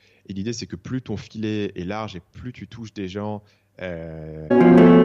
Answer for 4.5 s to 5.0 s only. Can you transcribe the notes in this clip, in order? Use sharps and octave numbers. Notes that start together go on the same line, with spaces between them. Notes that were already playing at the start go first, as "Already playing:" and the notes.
Already playing: B2 C#4
F3
A3